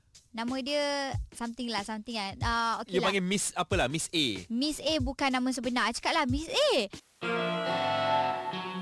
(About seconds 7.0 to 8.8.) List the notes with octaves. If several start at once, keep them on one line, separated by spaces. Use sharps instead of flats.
F3 A#3
D4 E5
C4 F#4 A5
F#3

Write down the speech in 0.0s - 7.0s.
nama dia something lah, something lah. Uh, okay Dia lah. panggil Miss apalah, Miss A. Miss A bukan nama sebenar. I cakap lah, Miss A,